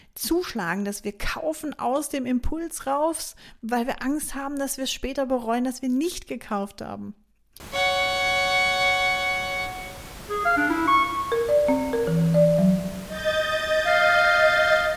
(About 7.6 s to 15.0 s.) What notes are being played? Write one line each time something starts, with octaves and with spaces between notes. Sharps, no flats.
C#5 F#5
G#4
F5
D4
E4
C#6
A#4
D5
C4
A#4
E3
D5
F#3
D#5 G6 A6
F5